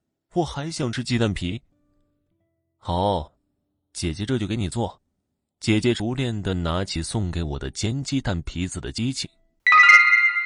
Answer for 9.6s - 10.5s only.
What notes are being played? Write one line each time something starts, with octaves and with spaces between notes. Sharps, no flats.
B6
D#6
B6
F6
C7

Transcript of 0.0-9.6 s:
我还想吃鸡蛋皮。好，姐姐这就给你做。姐姐熟练的拿起送给我的煎鸡蛋皮子的机器，